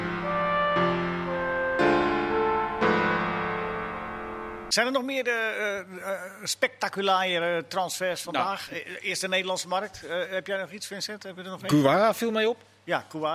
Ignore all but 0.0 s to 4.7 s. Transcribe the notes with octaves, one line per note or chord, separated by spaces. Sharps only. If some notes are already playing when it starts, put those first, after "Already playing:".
Already playing: A1 G#2 F3
D5
F2 C3 F3
C5
D2 D3 G#3 D4 F4
A4
G#1 G#2 F3 A3 B4